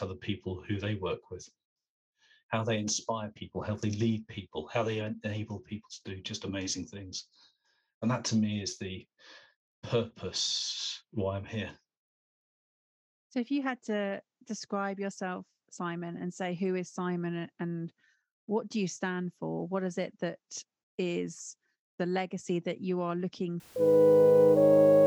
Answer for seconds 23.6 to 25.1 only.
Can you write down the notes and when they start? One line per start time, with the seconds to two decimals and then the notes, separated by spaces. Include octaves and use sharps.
23.75 G#2 D#3 B4
24.56 C#5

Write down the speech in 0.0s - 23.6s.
other people who they work with, how they inspire people, how they lead people, how they enable people to do just amazing things. And that to me is the purpose why I'm here. So if you had to describe yourself, Simon, and say who is Simon and what do you stand for? What is it that is the legacy that you are looking